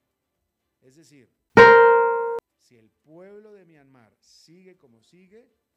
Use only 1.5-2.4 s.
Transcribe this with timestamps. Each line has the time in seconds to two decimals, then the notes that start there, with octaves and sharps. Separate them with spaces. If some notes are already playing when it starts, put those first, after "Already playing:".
1.57 A#4 C5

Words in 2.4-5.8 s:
si el pueblo de Myanmar sigue como sigue,